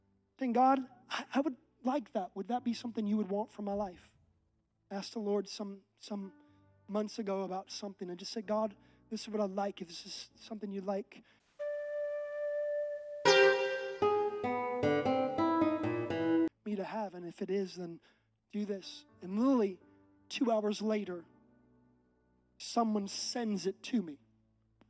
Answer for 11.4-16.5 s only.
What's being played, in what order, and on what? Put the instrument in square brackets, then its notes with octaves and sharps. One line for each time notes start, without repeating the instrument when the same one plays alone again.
[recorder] D5
[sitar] G4 A#4 [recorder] C5
[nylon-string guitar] G#4
B3
D3
C4
E4
D#4
A#2
E3